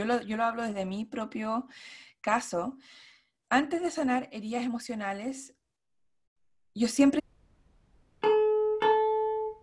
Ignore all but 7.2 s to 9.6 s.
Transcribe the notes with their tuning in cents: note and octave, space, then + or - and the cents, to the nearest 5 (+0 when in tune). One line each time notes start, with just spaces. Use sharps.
A4 -45
A4 -20